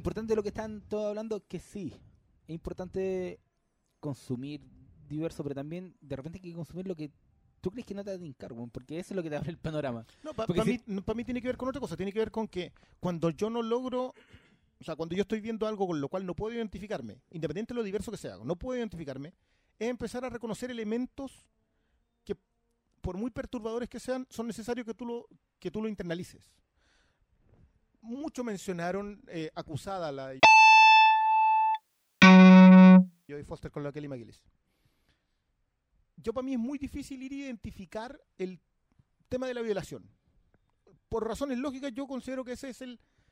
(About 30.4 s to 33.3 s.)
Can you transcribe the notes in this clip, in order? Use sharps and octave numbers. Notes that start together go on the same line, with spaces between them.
A5
F#3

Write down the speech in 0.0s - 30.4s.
importante de lo que están todos hablando es que sí, es importante consumir diverso, pero también de repente hay que consumir lo que tú crees que no te va a tincar, weón, porque eso es lo que te abre el panorama. No, para mí, pa' mí tiene que ver con otra cosa. Tiene que ver con que cuando yo no logro, o sea, cuando yo estoy viendo algo con lo cual no puedo identificarme, independiente de lo diverso que sea, no puedo identificarme, es empezar a reconocer elementos que, por muy perturbadores que sean, son necesarios que tú lo, que tú lo internalices. Mucho mencionaron eh, acusada la de